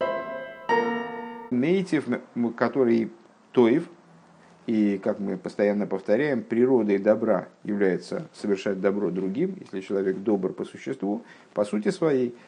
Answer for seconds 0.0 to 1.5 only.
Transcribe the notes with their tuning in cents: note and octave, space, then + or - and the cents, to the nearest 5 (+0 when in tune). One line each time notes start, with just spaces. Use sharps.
C5 +15 E5 +0 B5 +15
A#3 +30 A4 +45 A#5 +0